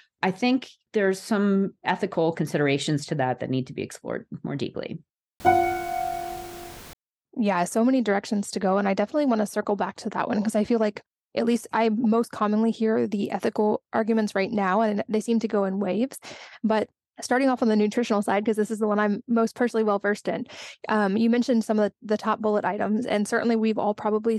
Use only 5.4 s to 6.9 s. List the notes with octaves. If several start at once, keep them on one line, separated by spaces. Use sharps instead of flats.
F4 F#5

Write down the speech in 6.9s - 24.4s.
Yeah, so many directions to go. And I definitely want to circle back to that one because I feel like at least I most commonly hear the ethical arguments right now, and they seem to go in waves. But starting off on the nutritional side, because this is the one I'm most personally well versed in. Um, you mentioned some of the, the, top bullet items, and certainly we've all probably